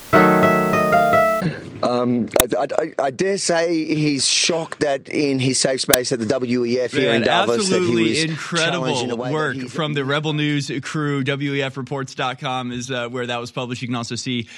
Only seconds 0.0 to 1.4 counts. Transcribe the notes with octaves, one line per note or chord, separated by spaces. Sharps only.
D#3 F#3 A3 E5
E5
D#5
F5
E5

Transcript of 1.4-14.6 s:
Um, I, I, I dare say he's shocked that in his safe space at the WEF here in Man, Davos that he absolutely was challenged in a incredible way work he- from the Rebel News crew. WEFreports.com is uh, where that was published. You can also see